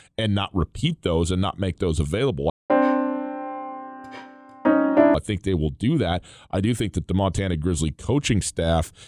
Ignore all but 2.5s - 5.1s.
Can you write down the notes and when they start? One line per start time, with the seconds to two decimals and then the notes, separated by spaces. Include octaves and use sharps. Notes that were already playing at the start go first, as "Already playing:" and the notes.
2.70 C4 D4
4.65 C#4 D#4
4.97 D4 E4